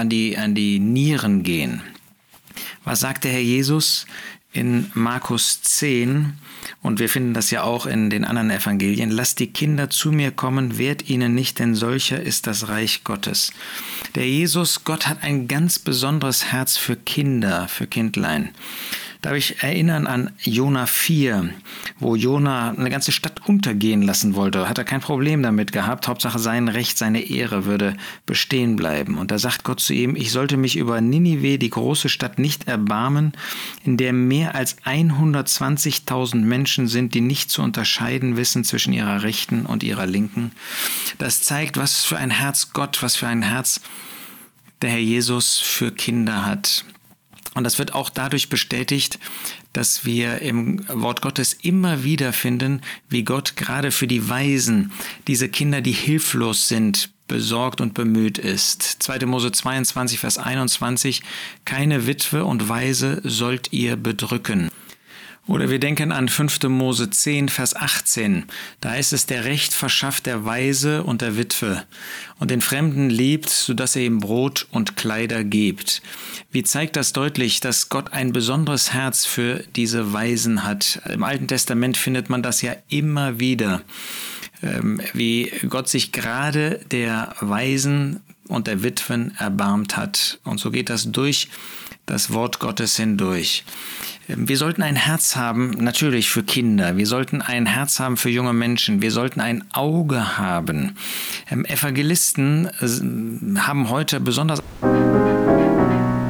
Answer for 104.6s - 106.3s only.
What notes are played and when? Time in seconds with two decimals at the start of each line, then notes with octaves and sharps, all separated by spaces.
104.82 B2 G3 C4 D#4
105.13 G#3 C4 D#4
105.46 D#3 G3 A#3 C#4 E4
105.78 B2 F#3